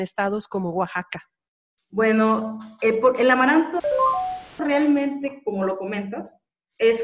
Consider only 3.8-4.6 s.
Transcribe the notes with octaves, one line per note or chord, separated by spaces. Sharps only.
D5
C5
C6
D6
F#5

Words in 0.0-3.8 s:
estados como Oaxaca. Bueno, el, el amaranto